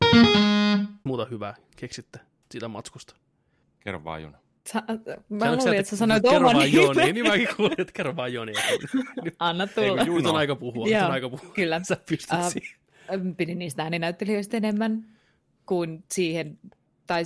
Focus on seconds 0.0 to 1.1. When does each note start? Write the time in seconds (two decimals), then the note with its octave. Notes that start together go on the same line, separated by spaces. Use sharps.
0.02 A#4
0.13 A#3
0.24 G#4
0.35 G#3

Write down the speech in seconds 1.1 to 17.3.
muuta hyvää keksitte siitä matskusta? Kerro vaan Juna. Sä, mä Sanoitko luulin, että sä sanoit kerro oman vaan Joni, niin mäkin kuulin, että kerro vaan Joni. Anna tulla. Juno? nyt on aika puhua, nyt on aika puhua. kyllä. Sä pystyt Äh, siihen. Pidin niistä ääninäyttelijöistä enemmän kuin siihen, tai